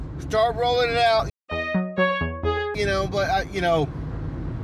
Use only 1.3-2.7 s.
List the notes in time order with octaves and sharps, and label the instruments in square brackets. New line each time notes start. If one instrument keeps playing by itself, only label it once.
[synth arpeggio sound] E2 [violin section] D#5
[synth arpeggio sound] F#3
[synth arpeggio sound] F#3 [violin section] C#5
[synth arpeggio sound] E2
[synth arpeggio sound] E2 [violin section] G#4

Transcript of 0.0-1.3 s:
Start rolling it out.